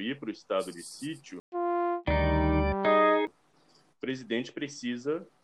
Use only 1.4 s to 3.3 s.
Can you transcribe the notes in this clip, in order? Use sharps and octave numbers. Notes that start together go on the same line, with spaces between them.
F4
D2 D#3 G3 D#4 D5
D#4 G#4 D#5